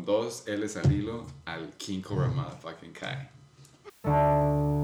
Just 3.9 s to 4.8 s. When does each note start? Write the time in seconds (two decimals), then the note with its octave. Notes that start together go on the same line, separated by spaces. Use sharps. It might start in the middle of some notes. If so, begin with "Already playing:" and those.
4.04 D2 D3 A3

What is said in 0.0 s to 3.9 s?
dos L's al hilo al King Cobra Motherfucking Kai.